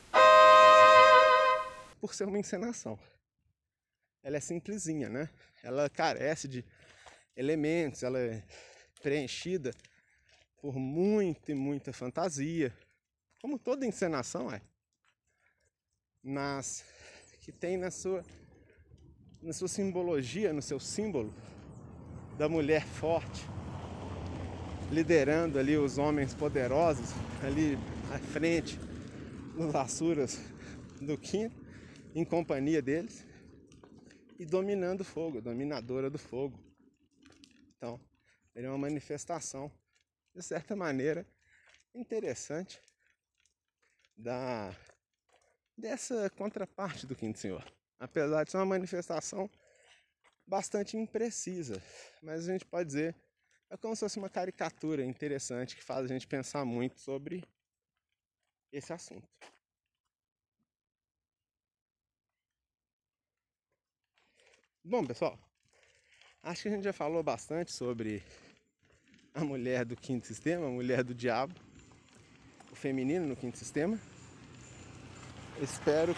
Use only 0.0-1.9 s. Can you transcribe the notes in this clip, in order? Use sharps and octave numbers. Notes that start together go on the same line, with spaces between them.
C5 D#5